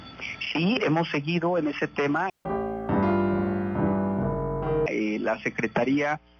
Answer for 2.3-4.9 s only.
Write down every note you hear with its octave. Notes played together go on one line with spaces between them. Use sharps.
A1 G4
G2 E3
F4
A1
G2 E3
F#1
D#3